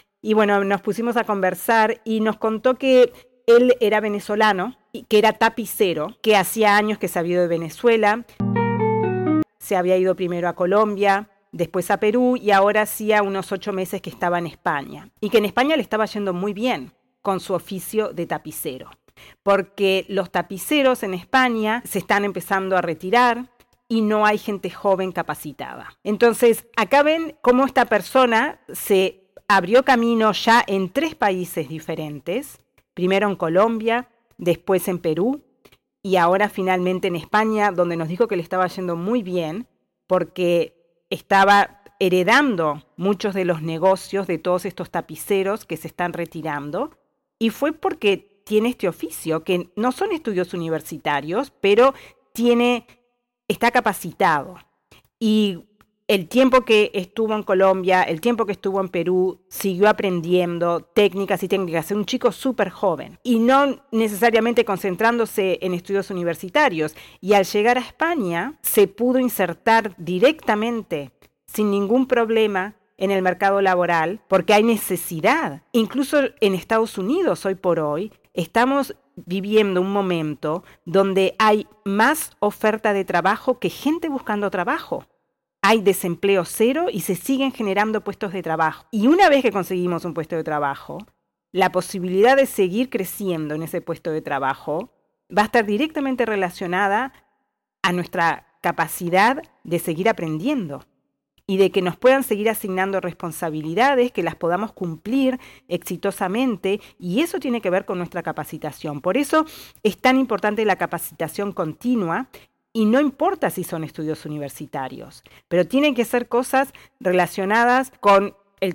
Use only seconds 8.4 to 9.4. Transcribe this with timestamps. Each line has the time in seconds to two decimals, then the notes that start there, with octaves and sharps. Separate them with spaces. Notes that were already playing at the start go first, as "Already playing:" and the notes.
Already playing: A#2 G3 A#3
8.56 A#4
8.80 A4
9.03 F#4
9.27 D#4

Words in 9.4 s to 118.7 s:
se había ido primero a Colombia, después a Perú y ahora hacía unos ocho meses que estaba en España. Y que en España le estaba yendo muy bien con su oficio de tapicero, porque los tapiceros en España se están empezando a retirar, y no hay gente joven capacitada. Entonces, acá ven cómo esta persona se abrió camino ya en tres países diferentes, primero en Colombia, después en Perú y ahora finalmente en España, donde nos dijo que le estaba yendo muy bien porque estaba heredando muchos de los negocios de todos estos tapiceros que se están retirando y fue porque tiene este oficio, que no son estudios universitarios, pero tiene, está capacitado. Y el tiempo que estuvo en Colombia, el tiempo que estuvo en Perú, siguió aprendiendo técnicas y técnicas. Es un chico súper joven y no necesariamente concentrándose en estudios universitarios. Y al llegar a España, se pudo insertar directamente, sin ningún problema, en el mercado laboral, porque hay necesidad. Incluso en Estados Unidos, hoy por hoy, estamos viviendo un momento donde hay más oferta de trabajo que gente buscando trabajo hay desempleo cero y se siguen generando puestos de trabajo. Y una vez que conseguimos un puesto de trabajo, la posibilidad de seguir creciendo en ese puesto de trabajo va a estar directamente relacionada a nuestra capacidad de seguir aprendiendo y de que nos puedan seguir asignando responsabilidades, que las podamos cumplir exitosamente, y eso tiene que ver con nuestra capacitación. Por eso es tan importante la capacitación continua y no importa si son estudios universitarios, pero tienen que ser cosas relacionadas con el